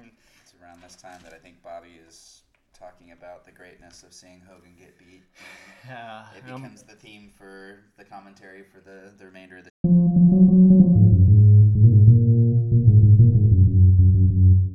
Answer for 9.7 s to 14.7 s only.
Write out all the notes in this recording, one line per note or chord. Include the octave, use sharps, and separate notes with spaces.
F3
F3
F#3
F#3
F#3
F3
G#2
F#2
G#2
G#2
A#2
G#2
A#2
A#2
G#2
G#2
A#2
G#2
F#2
F#2
F#2
F#2
F#2